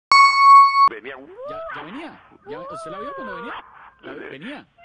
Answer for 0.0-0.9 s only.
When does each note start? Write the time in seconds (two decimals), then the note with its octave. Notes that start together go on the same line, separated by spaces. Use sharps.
0.12 C#6